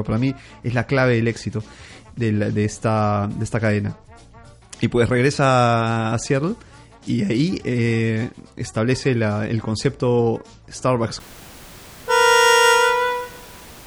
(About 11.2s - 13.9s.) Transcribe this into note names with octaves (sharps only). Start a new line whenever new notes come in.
A#4 B4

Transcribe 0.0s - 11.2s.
para mí es la clave del éxito de, la- de esta, de esta cadena. Y pues regresa a Seattle y ahí eh, establece la- el concepto Starbucks